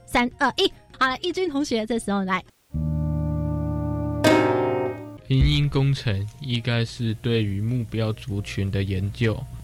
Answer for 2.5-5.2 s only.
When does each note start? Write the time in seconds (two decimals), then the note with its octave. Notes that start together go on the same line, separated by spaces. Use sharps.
2.74 D#2 A2 D4
4.24 F#2 C3 D#4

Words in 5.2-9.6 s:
因因工程应该是对于目标族群的研究，